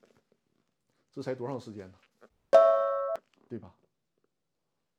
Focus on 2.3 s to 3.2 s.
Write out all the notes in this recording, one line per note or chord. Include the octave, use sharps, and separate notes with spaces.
C#5 E5